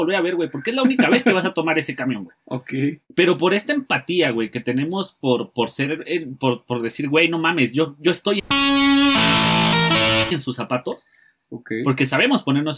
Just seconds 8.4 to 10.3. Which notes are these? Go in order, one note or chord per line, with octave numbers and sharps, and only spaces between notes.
C#4
E3 A3
A#4
E4 C#5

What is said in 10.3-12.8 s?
en sus zapatos, porque sabemos ponernos